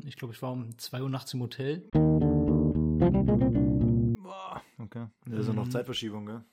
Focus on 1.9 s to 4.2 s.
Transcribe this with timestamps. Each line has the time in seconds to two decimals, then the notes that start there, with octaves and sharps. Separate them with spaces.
1.95 D#2 D#3
2.21 D3
2.48 D#2
2.75 D#2
3.01 C2 F3
3.14 G3
3.28 A#2 G#3
3.41 C4
3.55 C2 D4
3.81 A#2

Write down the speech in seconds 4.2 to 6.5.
Boah, okay. Da ist ja noch Zeitverschiebung, gell?